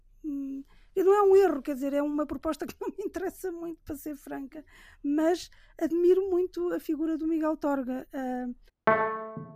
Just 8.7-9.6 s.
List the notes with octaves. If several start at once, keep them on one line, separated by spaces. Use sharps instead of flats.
A3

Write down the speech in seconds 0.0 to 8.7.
Um, e não é um erro, quer dizer, é uma proposta que não me interessa muito, para ser franca, mas admiro muito a figura do Miguel Torga, uh,